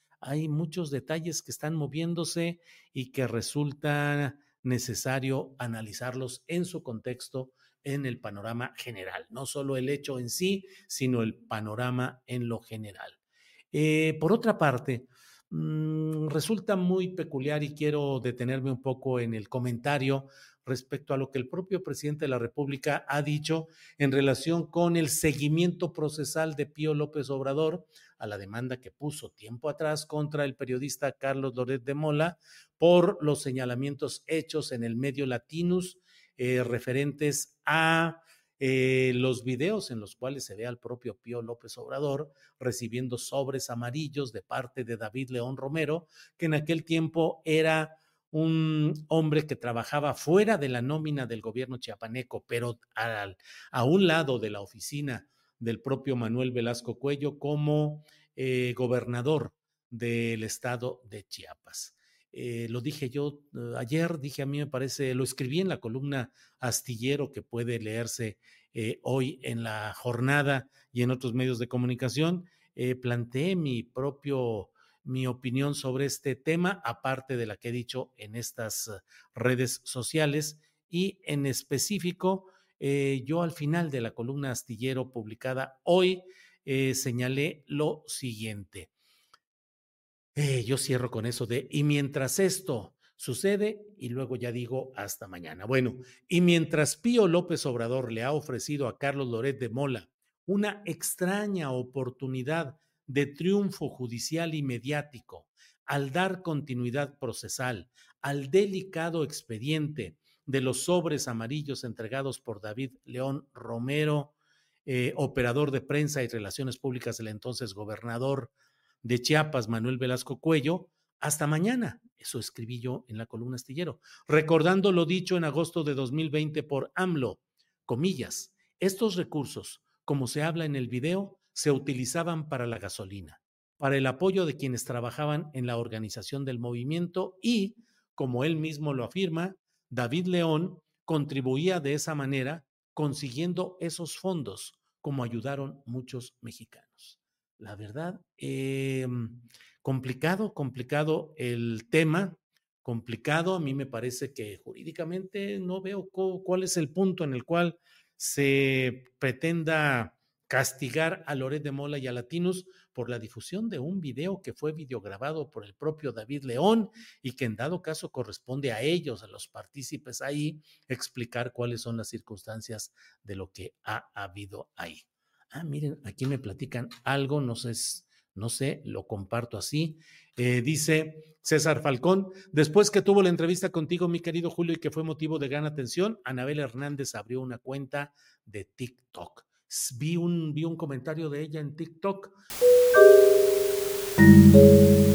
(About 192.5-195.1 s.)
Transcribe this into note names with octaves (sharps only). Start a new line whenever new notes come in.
B4
G4 G#4 D#5 D6 G6
F#2 D3 G3 G#3 E4 A#6
G#4 C#5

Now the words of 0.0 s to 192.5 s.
Hay muchos detalles que están moviéndose y que resulta necesario analizarlos en su contexto en el panorama general, no solo el hecho en sí, sino el panorama en lo general. Eh, por otra parte, mm, resulta muy peculiar y quiero detenerme un poco en el comentario respecto a lo que el propio presidente de la República ha dicho en relación con el seguimiento procesal de Pío López Obrador a la demanda que puso tiempo atrás contra el periodista Carlos Loret de Mola por los señalamientos hechos en el medio Latinus eh, referentes a eh, los videos en los cuales se ve al propio Pío López Obrador recibiendo sobres amarillos de parte de David León Romero, que en aquel tiempo era un hombre que trabajaba fuera de la nómina del gobierno chiapaneco, pero a un lado de la oficina del propio Manuel Velasco Cuello como eh, gobernador del estado de Chiapas. Eh, lo dije yo eh, ayer, dije a mí me parece, lo escribí en la columna astillero que puede leerse eh, hoy en la jornada y en otros medios de comunicación. planteé mi propio, mi opinión sobre este tema, aparte de la que he dicho en estas redes sociales y en específico, yo al final de la columna astillero publicada hoy señalé lo siguiente. Eh, yo cierro con eso de, y mientras esto sucede, y luego ya digo hasta mañana. Bueno, y mientras Pío López Obrador le ha ofrecido a Carlos Loret de Mola una extraña oportunidad de triunfo judicial y mediático, al dar continuidad procesal al delicado expediente de los sobres amarillos entregados por David León Romero, eh, operador de prensa y relaciones públicas del entonces gobernador de Chiapas, Manuel Velasco Cuello, hasta mañana. Eso escribí yo en la columna astillero, recordando lo dicho en agosto de 2020 por AMLO, comillas, estos recursos, como se habla en el video, se utilizaban para la gasolina, para el apoyo de quienes trabajaban en la organización del movimiento y, como él mismo lo afirma, David León contribuía de esa manera consiguiendo esos fondos, como ayudaron muchos mexicanos la verdad, em, complicado, complicado el tema, complicado. A mí me parece que jurídicamente no veo cuál es el punto en el cual se pretenda castigar a Loret de Mola y a Latinos por la difusión de un video que fue videograbado por el propio David León y que en dado caso corresponde a ellos, a los partícipes ahí, explicar cuáles son las circunstancias de lo que ha habido ahí. Ah, miren, aquí me platican algo, no sé, no sé, lo comparto así. Eh, dice César Falcón, después que tuvo la entrevista contigo, mi querido Julio, y que fue motivo de gran atención, Anabel Hernández abrió una cuenta de TikTok. Vi un, vi un comentario de ella en TikTok.